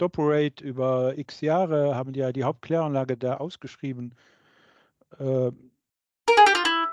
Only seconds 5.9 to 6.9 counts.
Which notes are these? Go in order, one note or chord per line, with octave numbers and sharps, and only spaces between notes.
A#4
G#4
G4
F4
E4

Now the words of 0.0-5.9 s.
Operate über x Jahre, haben die ja die Hauptkläranlage da ausgeschrieben. Äh,